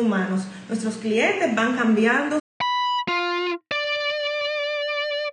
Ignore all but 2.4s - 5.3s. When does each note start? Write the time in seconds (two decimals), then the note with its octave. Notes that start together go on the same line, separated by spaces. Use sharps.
2.61 B5
3.08 F4
3.71 D5